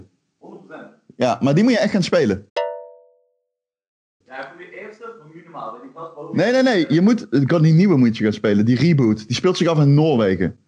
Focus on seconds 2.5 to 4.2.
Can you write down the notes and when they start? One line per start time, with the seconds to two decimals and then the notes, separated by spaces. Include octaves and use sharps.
2.56 B4 D5 E5 A#5